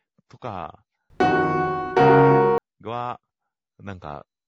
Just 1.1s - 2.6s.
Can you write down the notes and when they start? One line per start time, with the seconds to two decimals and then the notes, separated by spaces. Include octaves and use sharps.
1.20 F2 D#3 F#4
1.96 C#2 C#3 F#4 A#4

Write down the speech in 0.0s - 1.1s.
とか